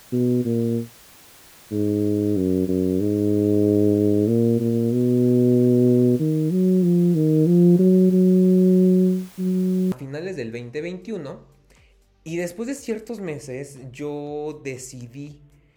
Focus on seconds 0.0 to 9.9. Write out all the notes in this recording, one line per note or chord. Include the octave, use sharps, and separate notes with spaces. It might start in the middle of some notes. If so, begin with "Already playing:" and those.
B2
A#2
G#2
F#2
F#2
G#2
A#2
A#2
B2
D#3
F#3
F3
D#3
F3
F#3
F#3
F#3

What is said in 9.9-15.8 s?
finales del 2021 y después de ciertos meses yo decidí